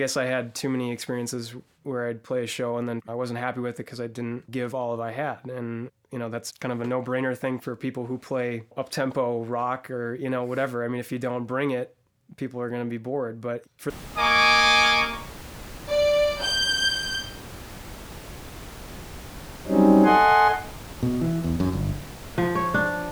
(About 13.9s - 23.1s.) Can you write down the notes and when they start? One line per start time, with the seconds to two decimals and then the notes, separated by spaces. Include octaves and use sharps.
14.18 A#3 D#5 G#5 C#6 D6
15.88 D5
16.42 G6
19.67 F#3 G3 C4 C#4 D#4
20.05 A4 D#5 F#5 G#5 C6
21.03 B2
21.21 E3
21.44 E2
21.60 F#2
21.73 G1
22.38 F3
22.55 C#5
22.74 D4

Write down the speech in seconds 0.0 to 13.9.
guess I had too many experiences where I'd play a show and then I wasn't happy with it because I didn't give all of I had. And, you know, that's kind of a no brainer thing for people who play up tempo rock or, you know, whatever. I mean, if you don't bring it, people are going to be bored. But for